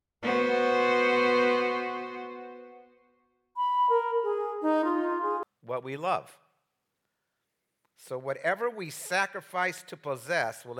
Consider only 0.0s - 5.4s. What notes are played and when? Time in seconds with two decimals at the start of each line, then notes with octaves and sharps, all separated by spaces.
0.22 B3 F#4 C5
3.57 B5
3.90 A#4
4.23 G#4
4.62 D#4
4.85 F4
5.22 G#4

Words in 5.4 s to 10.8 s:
what we love. So, whatever we sacrifice to possess will